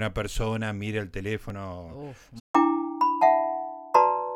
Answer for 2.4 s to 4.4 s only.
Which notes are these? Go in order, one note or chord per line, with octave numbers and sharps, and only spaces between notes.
D4 E4 G5 A#5 D6
B5
E5 F#5 A5
F#4 B4 D5 A5 A#5 C6